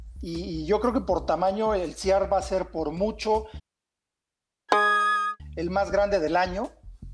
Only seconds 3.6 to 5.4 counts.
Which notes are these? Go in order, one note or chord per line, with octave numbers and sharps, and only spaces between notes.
G#3 D#6 G#6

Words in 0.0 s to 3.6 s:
y, yo creo que por tamaño el CIAR va a ser por mucho